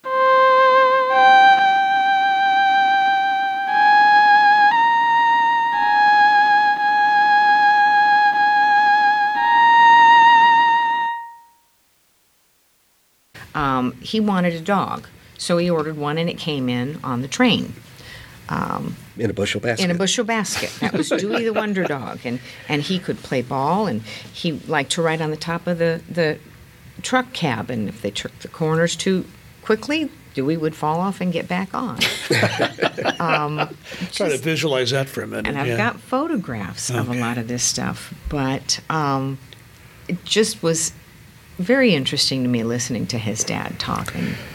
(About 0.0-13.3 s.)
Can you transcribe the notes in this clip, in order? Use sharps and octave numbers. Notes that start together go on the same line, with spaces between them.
C5
G5
G5
G#5
A#5
G#5
G#5
G#5
A#5